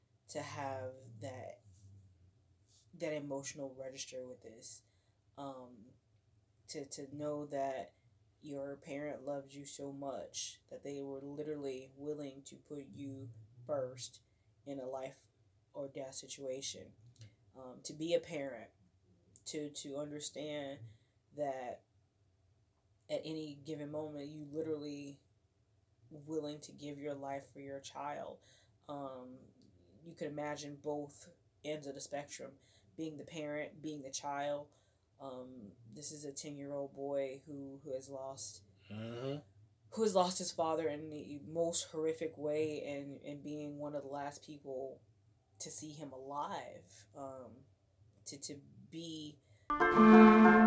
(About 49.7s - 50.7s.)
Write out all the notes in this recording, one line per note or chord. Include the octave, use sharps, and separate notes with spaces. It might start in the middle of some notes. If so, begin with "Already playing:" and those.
Already playing: D4
F4 A4 C5
A3 D4
F4 A4 C5
D4
F4 A4 C5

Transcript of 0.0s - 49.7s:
to have that that emotional register with this. Um, to to know that your parent loved you so much that they were literally willing to put you first in a life or death situation. Um, to be a parent, to to understand that at any given moment you literally willing to give your life for your child. Um, you could imagine both ends of the spectrum, being the parent, being the child. Um, this is a ten year old boy who who has lost Uh-huh. who has lost his father in the most horrific way and and being one of the last people to see him alive. Um, to to be,